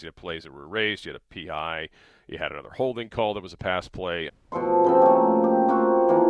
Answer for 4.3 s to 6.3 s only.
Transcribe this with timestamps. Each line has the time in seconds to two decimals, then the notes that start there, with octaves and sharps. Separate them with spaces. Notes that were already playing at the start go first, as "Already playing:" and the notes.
4.52 B2 F3 A4 C6
4.84 C#3 F3 C4
5.02 A3 A#3
5.44 G4
5.68 A#3 C4 F4 F#4
6.09 E3 F3 A#3